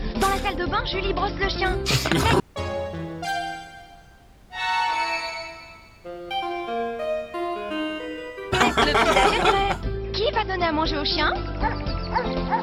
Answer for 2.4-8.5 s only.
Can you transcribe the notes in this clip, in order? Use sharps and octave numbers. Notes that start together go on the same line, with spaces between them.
F2 G#3 C#5
E3
F5 G5 G6
F#5 A5 A#5 C#6 E6 F#6
E4 E6 C#7 D7
F3
G5
F4
A#3
D#5
F4
G#3
D#4
B4
B4
G4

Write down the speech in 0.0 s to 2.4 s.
Dans la salle de bain, Julie brosse le chien. le